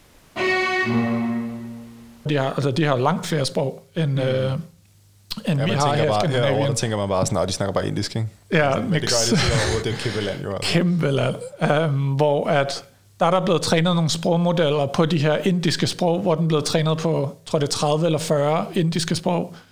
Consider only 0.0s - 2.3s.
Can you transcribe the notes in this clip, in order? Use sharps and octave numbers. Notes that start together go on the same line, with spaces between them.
F#4
A#2